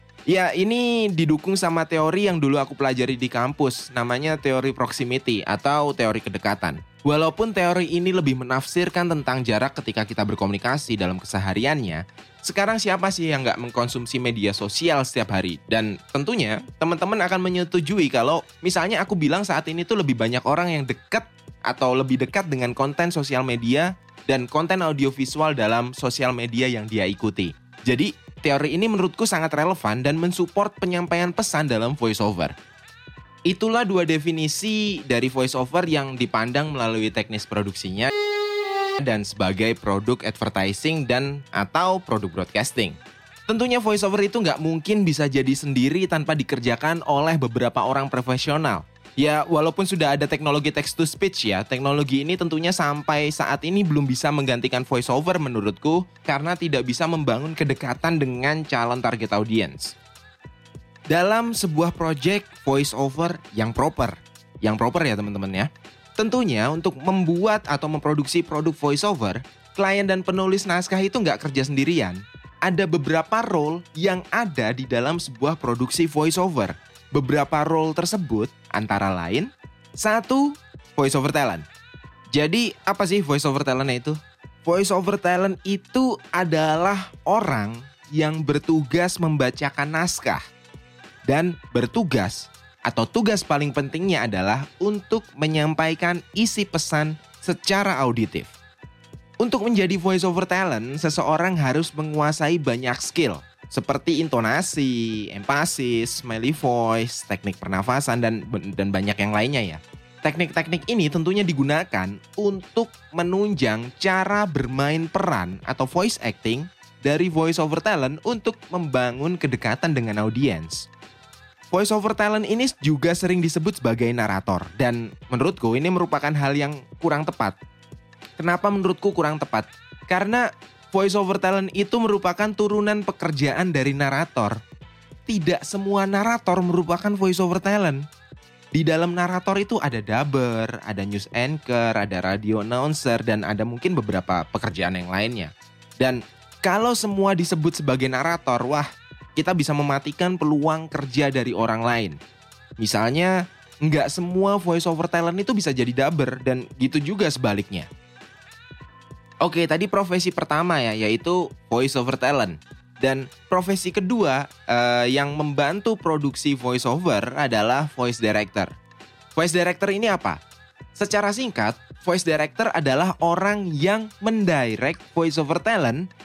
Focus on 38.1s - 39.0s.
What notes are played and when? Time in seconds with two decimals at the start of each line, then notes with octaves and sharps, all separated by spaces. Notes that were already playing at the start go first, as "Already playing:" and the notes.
Already playing: G#4
38.64 G4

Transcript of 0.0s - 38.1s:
Ya, ini didukung sama teori yang dulu aku pelajari di kampus, namanya teori proximity atau teori kedekatan. Walaupun teori ini lebih menafsirkan tentang jarak ketika kita berkomunikasi dalam kesehariannya, sekarang siapa sih yang nggak mengkonsumsi media sosial setiap hari? Dan tentunya teman-teman akan menyetujui kalau misalnya aku bilang saat ini tuh lebih banyak orang yang dekat atau lebih dekat dengan konten sosial media dan konten audiovisual dalam sosial media yang dia ikuti. Jadi Teori ini menurutku sangat relevan dan mensupport penyampaian pesan dalam voiceover. Itulah dua definisi dari voiceover yang dipandang melalui teknis produksinya